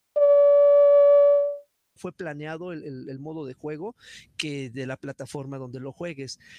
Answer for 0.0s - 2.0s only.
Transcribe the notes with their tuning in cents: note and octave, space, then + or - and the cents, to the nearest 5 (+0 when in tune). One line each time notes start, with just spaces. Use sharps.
D5 -40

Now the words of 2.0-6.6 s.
fue planeado el, modo de juego que de la plataforma donde lo juegues.